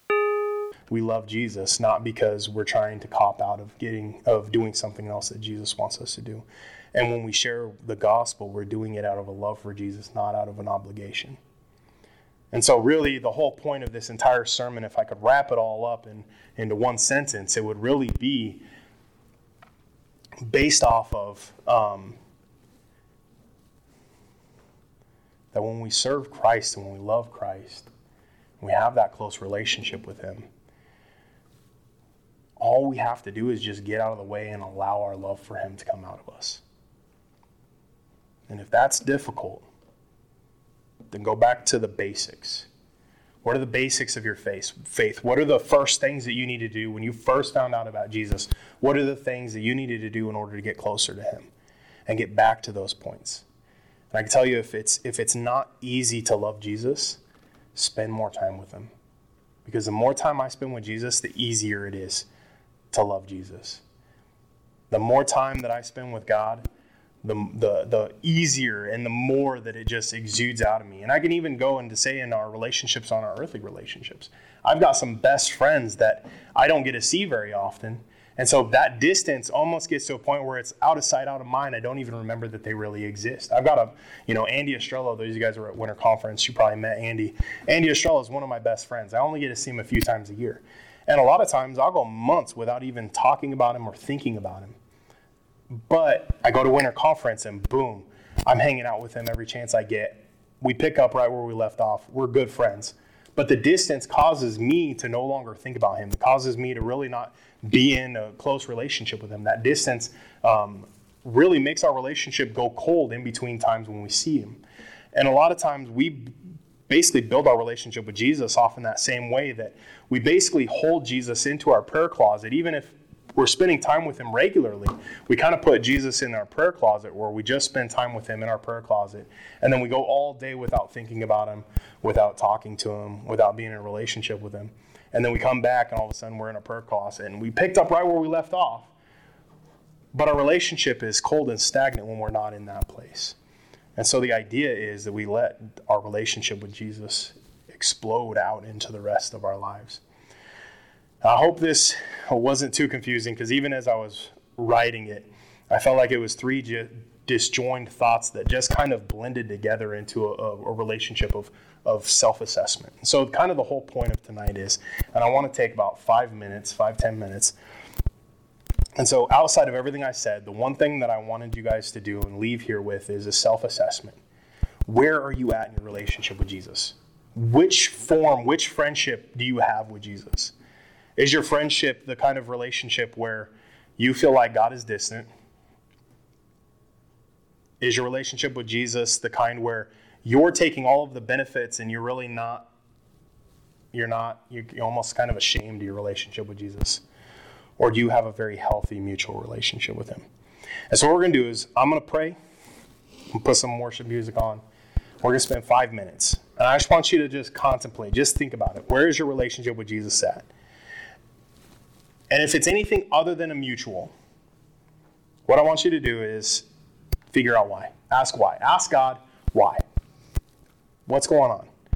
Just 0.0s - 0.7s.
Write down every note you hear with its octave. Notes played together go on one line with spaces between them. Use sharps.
G#4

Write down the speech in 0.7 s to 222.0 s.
we love Jesus, not because we're trying to cop out of getting of doing something else that Jesus wants us to do. And when we share the gospel, we're doing it out of a love for Jesus, not out of an obligation. And so, really, the whole point of this entire sermon, if I could wrap it all up in, into one sentence, it would really be based off of um, that when we serve Christ and when we love Christ, we have that close relationship with Him, all we have to do is just get out of the way and allow our love for Him to come out of us. And if that's difficult, then go back to the basics. What are the basics of your faith? Faith. What are the first things that you need to do when you first found out about Jesus? What are the things that you needed to do in order to get closer to Him and get back to those points? And I can tell you if it's if it's not easy to love Jesus, spend more time with him. Because the more time I spend with Jesus, the easier it is to love Jesus. The more time that I spend with God, the, the, the easier and the more that it just exudes out of me. And I can even go into say in our relationships, on our earthly relationships. I've got some best friends that I don't get to see very often. And so that distance almost gets to a point where it's out of sight, out of mind. I don't even remember that they really exist. I've got a, you know, Andy Estrella, those you guys were at Winter Conference, you probably met Andy. Andy Estrella is one of my best friends. I only get to see him a few times a year. And a lot of times I'll go months without even talking about him or thinking about him. But I go to winter conference and boom, I'm hanging out with him every chance I get. We pick up right where we left off. We're good friends. But the distance causes me to no longer think about him. It causes me to really not be in a close relationship with him. That distance um, really makes our relationship go cold in between times when we see him. And a lot of times we basically build our relationship with Jesus off in that same way that we basically hold Jesus into our prayer closet, even if we're spending time with him regularly. We kind of put Jesus in our prayer closet where we just spend time with him in our prayer closet. And then we go all day without thinking about him, without talking to him, without being in a relationship with him. And then we come back and all of a sudden we're in a prayer closet and we picked up right where we left off. But our relationship is cold and stagnant when we're not in that place. And so the idea is that we let our relationship with Jesus explode out into the rest of our lives. I hope this wasn't too confusing because even as I was writing it, I felt like it was three disjoined thoughts that just kind of blended together into a, a relationship of, of self assessment. So, kind of the whole point of tonight is, and I want to take about five minutes, five, ten minutes. And so, outside of everything I said, the one thing that I wanted you guys to do and leave here with is a self assessment. Where are you at in your relationship with Jesus? Which form, which friendship do you have with Jesus? Is your friendship the kind of relationship where you feel like God is distant? Is your relationship with Jesus the kind where you're taking all of the benefits and you're really not you're not you're almost kind of ashamed of your relationship with Jesus? Or do you have a very healthy mutual relationship with him? And so what we're going to do is I'm going to pray and put some worship music on. We're going to spend 5 minutes. And I just want you to just contemplate, just think about it. Where is your relationship with Jesus at? And if it's anything other than a mutual, what I want you to do is figure out why. Ask why. Ask God why. What's going on?